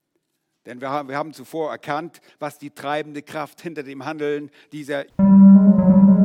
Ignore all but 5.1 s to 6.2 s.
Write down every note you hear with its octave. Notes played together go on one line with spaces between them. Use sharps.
G3
G#3
F#3
F#3
G3
G#3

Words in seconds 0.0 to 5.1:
Denn wir haben, wir haben zuvor erkannt, was die treibende Kraft hinter dem Handeln dieser